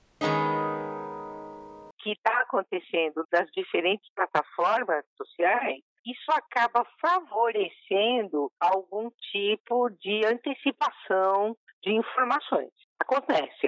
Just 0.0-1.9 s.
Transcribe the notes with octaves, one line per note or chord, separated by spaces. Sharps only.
D#3 G#3 B3 C#4 D#4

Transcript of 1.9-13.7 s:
que está acontecendo nas diferentes plataformas sociais, isso acaba favorecendo algum tipo de antecipação de informações. Acontece,